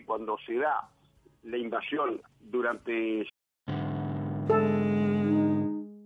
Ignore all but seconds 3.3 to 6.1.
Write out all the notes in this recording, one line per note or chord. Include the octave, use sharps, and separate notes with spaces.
G#2 D3
G#3 A4
D#4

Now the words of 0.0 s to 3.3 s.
cuando se da la invasión durante